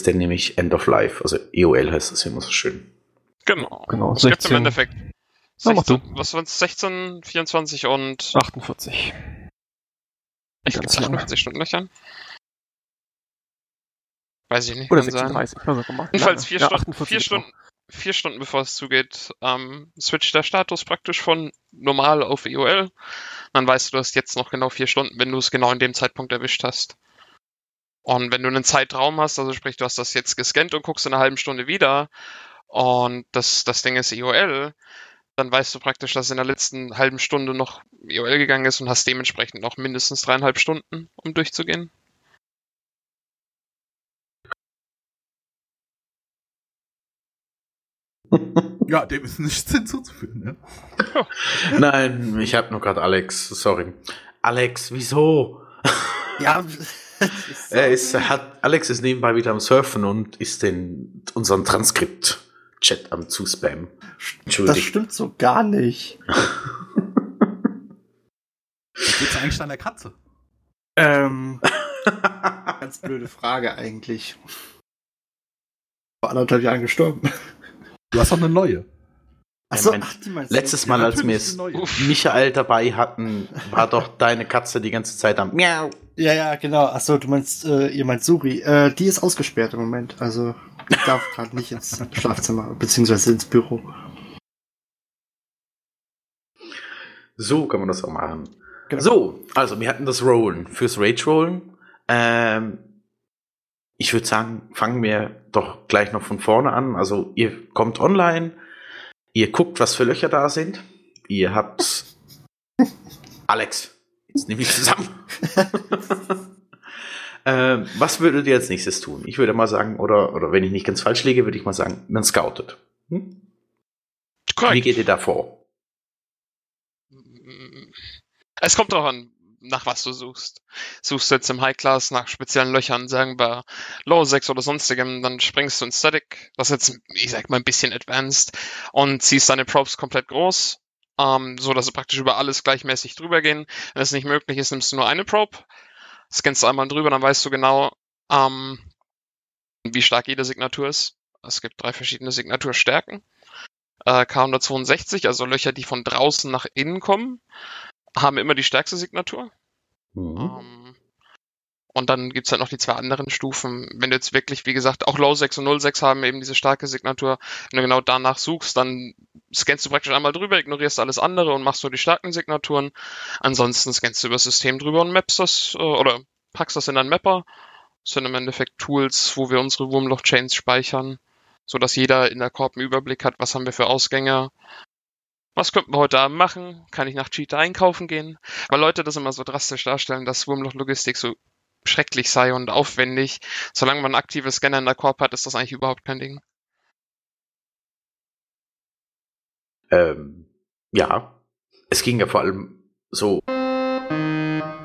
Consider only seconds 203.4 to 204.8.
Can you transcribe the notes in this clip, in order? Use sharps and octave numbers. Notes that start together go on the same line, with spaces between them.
C4
D#3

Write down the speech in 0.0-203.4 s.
dann nämlich End of Life. Also EOL heißt das ja immer so schön. Genau. Genau, Es gibt im 16. Endeffekt Na, mach 16, was waren es? 16, 24 und 48. ich lange. 58 Stunden Löchern. Weiß ich nicht. Oder kann sein. 36. Also, guck mal. Jedenfalls vier, Ja, Stunden, 48 vier, Stunden, vier Stunden bevor es zugeht, ähm, switcht der Status praktisch von normal auf EOL. Dann weißt du, du hast jetzt noch genau vier Stunden, wenn du es genau in dem Zeitpunkt erwischt hast. Und wenn du einen Zeitraum hast, also sprich, du hast das jetzt gescannt und guckst in einer halben Stunde wieder und das, das Ding ist EOL, dann weißt du praktisch, dass in der letzten halben Stunde noch EOL gegangen ist und hast dementsprechend noch mindestens dreieinhalb Stunden, um durchzugehen. Ja, dem ist nichts hinzuzufügen, ja. Nein, ich habe nur gerade Alex, sorry. Alex, wieso? Ja, Er ist, er hat, Alex ist nebenbei wieder am Surfen und ist den, unseren Transkript-Chat am Zuspammen. das Entschuldigt. stimmt so gar nicht. Wie geht's eigentlich deiner Katze? Ähm, ganz blöde Frage eigentlich. Vor anderthalb Jahren gestorben. Du hast doch eine neue. Achso, ach, Letztes du? Mal, als wir es. Michael dabei hatten, war doch deine Katze die ganze Zeit am Miau, Ja, ja, genau. Achso, du meinst, äh, ihr meint Suri. Äh, die ist ausgesperrt im Moment. Also, ich darf gerade nicht ins Schlafzimmer, beziehungsweise ins Büro. So kann man das auch machen. Genau. So, also wir hatten das Rollen fürs Rage-Rollen. Ähm, ich würde sagen, fangen wir doch gleich noch von vorne an. Also ihr kommt online, ihr guckt, was für Löcher da sind. Ihr habt Alex, jetzt nehme ich zusammen. ähm, was würdet ihr als nächstes tun? Ich würde mal sagen, oder, oder wenn ich nicht ganz falsch liege, würde ich mal sagen, man scoutet. Hm? Wie geht ihr da vor? Es kommt darauf an, nach was du suchst. Suchst du jetzt im High Class nach speziellen Löchern, sagen wir Low 6 oder sonstigem, dann springst du in Static, das ist jetzt, ich sag mal, ein bisschen advanced, und ziehst deine Probes komplett groß, ähm, so dass sie praktisch über alles gleichmäßig drüber gehen. Wenn es nicht möglich ist, nimmst du nur eine Probe, scannst einmal drüber, dann weißt du genau, ähm, wie stark jede Signatur ist. Es gibt drei verschiedene Signaturstärken. Äh, K162, also Löcher, die von draußen nach innen kommen, haben immer die stärkste Signatur. Mhm. Ähm, und dann gibt's halt noch die zwei anderen Stufen. Wenn du jetzt wirklich, wie gesagt, auch Low 6 und 06 haben eben diese starke Signatur. Wenn du genau danach suchst, dann scannst du praktisch einmal drüber, ignorierst alles andere und machst nur die starken Signaturen. Ansonsten scannst du über das System drüber und mappst das äh, oder packst das in einen Mapper. Das sind im Endeffekt Tools, wo wir unsere Wurmloch-Chains speichern, so dass jeder in der Korb einen Überblick hat, was haben wir für Ausgänge, was könnten wir heute Abend machen? Kann ich nach Cheetah einkaufen gehen? Weil Leute das immer so drastisch darstellen, dass Wurmloch-Logistik so schrecklich sei und aufwendig. Solange man aktive Scanner in der Korb hat, ist das eigentlich überhaupt kein Ding. Ähm, ja, es ging ja vor allem so